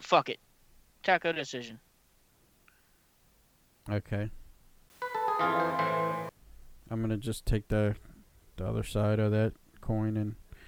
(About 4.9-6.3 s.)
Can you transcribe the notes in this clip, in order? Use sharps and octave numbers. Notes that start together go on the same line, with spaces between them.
B4
A4
G#4
F2 E3 F4
C5
A2 E3 C5